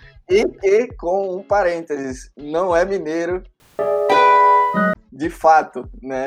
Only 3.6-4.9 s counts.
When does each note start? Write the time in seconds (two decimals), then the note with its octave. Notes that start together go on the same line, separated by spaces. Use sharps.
3.79 G#4 D5 E5
4.09 B4 G5 B5
4.74 F#3 G#3 D#5 F#6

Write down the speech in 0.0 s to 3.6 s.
E que, com um parênteses, não é mineiro